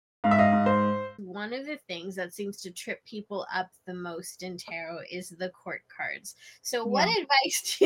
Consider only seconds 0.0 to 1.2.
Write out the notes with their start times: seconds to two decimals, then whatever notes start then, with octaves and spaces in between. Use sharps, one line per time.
0.24 G#2 F5
0.31 E5
0.39 D#5 F5
0.52 G#2
0.66 C5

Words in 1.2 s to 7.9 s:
one of the things that seems to trip people up the most in tarot is the court cards. So, yeah. what advice do